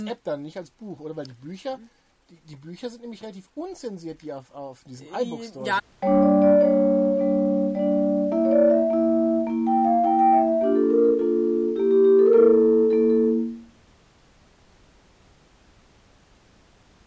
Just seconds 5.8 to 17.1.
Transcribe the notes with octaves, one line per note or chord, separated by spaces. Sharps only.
G3 A#3 D4 C#5
D5
D5
G3 A#3 D4 C#5
G3 A#3 D4
G3 A#3 D4 D5
A#3 E4 E5
C#5
D5
E5
A#3 E4
A#3 E4
G5
F5
A#3 E4 G5
G5
E5
E5
A#3 D4 F4 G4
A4
A#4
A4
A#3 D4 F4 A4
A#3 E4 G4
G4
G4
A4
A#4
A#3 E4 A4
A#3 E4 A4
A4